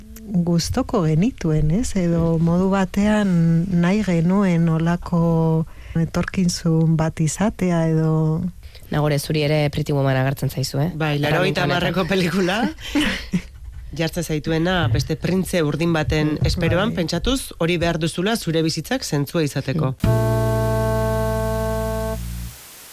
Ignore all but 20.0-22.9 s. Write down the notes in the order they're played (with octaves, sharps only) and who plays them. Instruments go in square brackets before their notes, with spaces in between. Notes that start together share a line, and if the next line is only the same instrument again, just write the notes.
[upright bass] A#1 [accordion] A3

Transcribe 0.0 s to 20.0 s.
gustoko genituen, ez? Edo modu batean nahi genuen olako etorkinzun bat izatea edo... Nagore, zuri ere Pretty Woman agertzen zaizu, eh? Bai, laro eta marreko pelikula, jartzen zaituena beste printze urdin baten esperoan, Bai. pentsatuz, hori behar duzula zure bizitzak zentzua izateko.